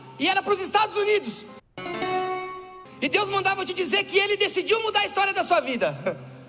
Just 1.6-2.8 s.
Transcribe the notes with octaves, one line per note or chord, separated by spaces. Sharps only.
F#3
F4
A3
F#4